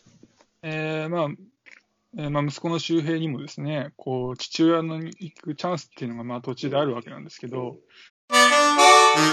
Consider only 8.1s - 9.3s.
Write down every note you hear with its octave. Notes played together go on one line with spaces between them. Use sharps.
B3 D5
D4
F#4 A4 D5
D#3